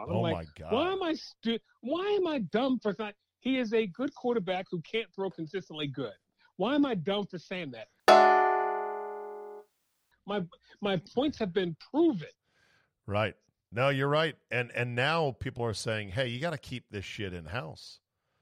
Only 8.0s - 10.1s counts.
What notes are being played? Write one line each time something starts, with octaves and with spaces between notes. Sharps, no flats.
G#3 D4 F#4 E5